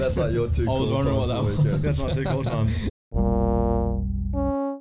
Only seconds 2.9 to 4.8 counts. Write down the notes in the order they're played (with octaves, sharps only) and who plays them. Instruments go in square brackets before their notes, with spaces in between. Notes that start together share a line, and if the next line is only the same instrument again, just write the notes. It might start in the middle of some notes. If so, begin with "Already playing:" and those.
[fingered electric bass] F1 B1 G3 [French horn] A#2
[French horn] C#4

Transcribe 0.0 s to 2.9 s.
that's like your two. I was call wondering times what that was. That's my two call times.